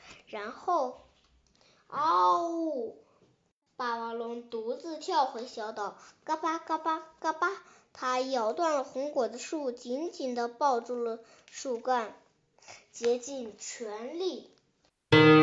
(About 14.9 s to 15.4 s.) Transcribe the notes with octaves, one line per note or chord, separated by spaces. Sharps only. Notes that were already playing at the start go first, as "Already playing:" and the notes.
D#3